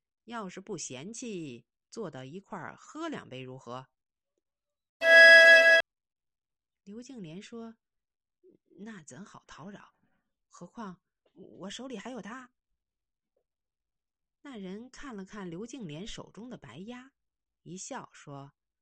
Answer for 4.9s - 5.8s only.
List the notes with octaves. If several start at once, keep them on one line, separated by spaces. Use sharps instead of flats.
E5 G#6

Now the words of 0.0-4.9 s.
要是不嫌弃，坐到一块儿喝两杯如何？”